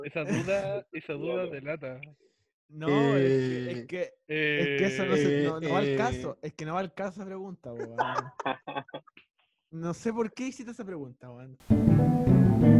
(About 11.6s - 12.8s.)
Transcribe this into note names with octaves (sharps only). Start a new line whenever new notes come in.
A2 A3 D4
D3 E3 G3
B3
C3 F#3 A3
A2
D#3 A#3 B3 D4